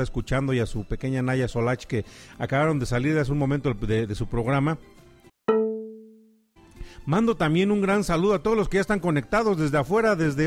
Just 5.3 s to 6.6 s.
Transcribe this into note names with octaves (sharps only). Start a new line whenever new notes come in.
A3 A4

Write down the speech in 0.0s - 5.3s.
escuchando y a su pequeña Naya Solach que acabaron de salir hace un momento de, de su programa.